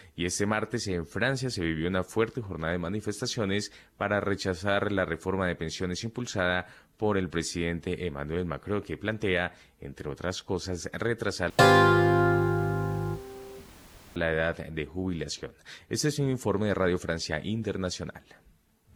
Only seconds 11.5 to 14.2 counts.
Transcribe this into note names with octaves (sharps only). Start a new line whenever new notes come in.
G#1 C4 F4 G4 B4 G#5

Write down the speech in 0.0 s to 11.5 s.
Y este martes en Francia se vivió una fuerte jornada de manifestaciones para rechazar la reforma de pensiones impulsada por el presidente Emmanuel Macron, que plantea, entre otras cosas, retrasar